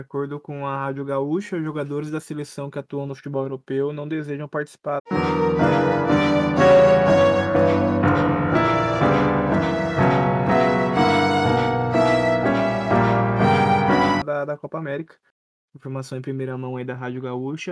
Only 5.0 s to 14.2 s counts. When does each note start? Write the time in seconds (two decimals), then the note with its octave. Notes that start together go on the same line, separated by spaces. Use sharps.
5.11 E2 D3 F#3 A#4
5.59 F#2 C#3 E3 A#3 D4 B4
6.08 E2 D3 G3 D5
6.57 E2 C#3 G3 C#4 F#4 C#5
7.06 G1 F#2 E3 C#5
7.54 G1 G2 E3 B3 C#5
8.03 F#1 E2 D3
8.52 A#1 A#2 A#3 E4 D5
9.01 D2 C#3 G3 B3 D4
9.49 F#2 E3 A#3 E5
9.98 C#2 B2 F#3 C#4
10.47 C#2 C#3 F#3 B3 F#4 E5
10.96 G2 D3 A#3 E4 F#5
11.44 B1 B2 A#3
11.94 B1 B2 A#3 E4 E5
12.42 A#2 G3 C#4 E5
12.90 A#1 A#2 G3 A#3
13.40 G1 F#2 C#3 G3 A#3 G5
13.88 G1 G2 F#3 C#4 F#4 B5